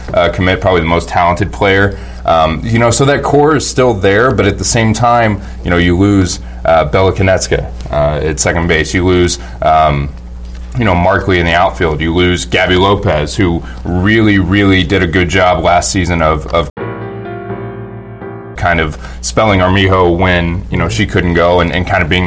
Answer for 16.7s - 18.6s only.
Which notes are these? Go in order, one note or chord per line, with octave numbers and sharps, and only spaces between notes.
A#1 A2 G3 A#4
G4
F4
A#1 A2 G3
A#1 A2 G3 G4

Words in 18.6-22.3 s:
kind of spelling Armijo when, you know, she couldn't go and, and kind of being